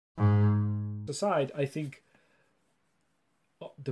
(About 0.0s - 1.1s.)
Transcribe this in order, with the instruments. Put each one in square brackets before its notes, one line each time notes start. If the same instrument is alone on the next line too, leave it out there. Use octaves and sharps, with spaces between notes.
[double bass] G#2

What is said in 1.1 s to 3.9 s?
aside, I think the